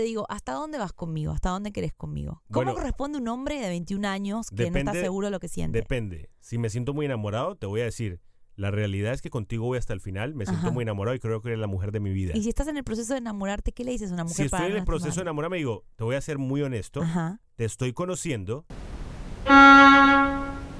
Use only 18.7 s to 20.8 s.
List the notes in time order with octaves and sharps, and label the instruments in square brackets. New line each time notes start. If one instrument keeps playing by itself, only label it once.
[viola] C#4